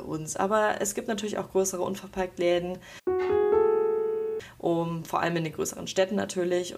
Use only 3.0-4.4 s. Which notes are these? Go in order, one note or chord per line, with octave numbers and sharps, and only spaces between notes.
F#4
G#4
A4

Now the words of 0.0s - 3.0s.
uns. Aber es gibt natürlich auch größere Unverpacktläden,